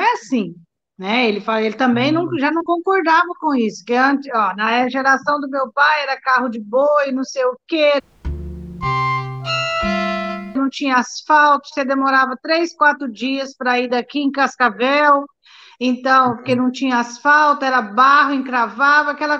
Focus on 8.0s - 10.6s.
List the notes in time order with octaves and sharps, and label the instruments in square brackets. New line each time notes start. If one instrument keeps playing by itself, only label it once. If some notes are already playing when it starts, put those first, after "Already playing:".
[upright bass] D2 F3
[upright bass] C3 [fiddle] G4 [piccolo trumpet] C6
[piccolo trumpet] E5 [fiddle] E6 F6
[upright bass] G3 A3 [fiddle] F4